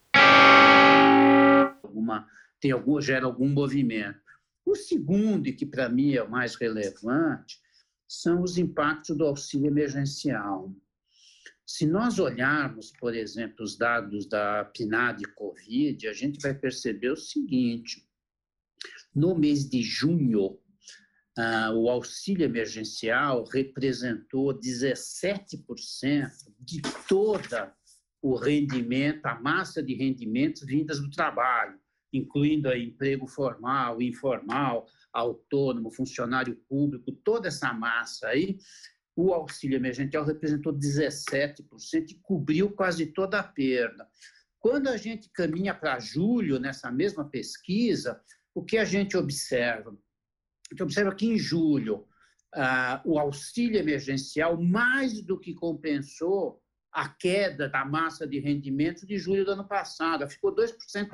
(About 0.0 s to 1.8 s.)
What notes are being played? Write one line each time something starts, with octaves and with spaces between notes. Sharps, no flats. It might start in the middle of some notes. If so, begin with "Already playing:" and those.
C#4 G4